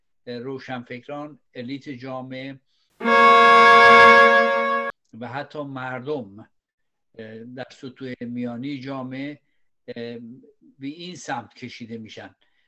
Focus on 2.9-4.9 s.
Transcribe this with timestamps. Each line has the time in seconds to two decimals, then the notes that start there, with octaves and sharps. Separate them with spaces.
3.04 A#3 C#5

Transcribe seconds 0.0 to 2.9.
روشنفکران الیت جامعه